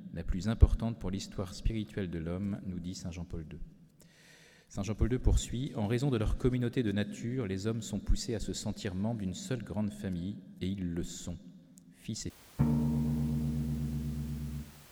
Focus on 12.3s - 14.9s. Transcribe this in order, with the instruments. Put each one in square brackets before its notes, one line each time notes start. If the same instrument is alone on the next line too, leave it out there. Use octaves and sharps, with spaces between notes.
[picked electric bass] C#2 D3 A#3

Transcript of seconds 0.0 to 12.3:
la plus importante pour l'histoire spirituelle de l'homme, nous dit Saint Jean-Paul II. Saint Jean-Paul II poursuit En raison de leur communauté de nature, les hommes sont poussés à se sentir membres d'une seule grande famille, et ils le sont, fils et